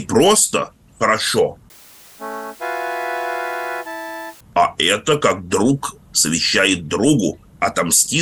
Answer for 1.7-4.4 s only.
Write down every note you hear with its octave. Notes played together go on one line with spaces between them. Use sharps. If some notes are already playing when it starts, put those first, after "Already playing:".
A3 C#4
F4 F#4 B4 E5 F5 G#5
E4 A5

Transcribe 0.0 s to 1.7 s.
просто хорошо,